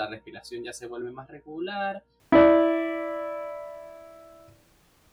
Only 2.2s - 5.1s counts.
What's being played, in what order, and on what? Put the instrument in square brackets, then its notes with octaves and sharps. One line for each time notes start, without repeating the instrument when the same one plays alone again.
[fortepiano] E4 D5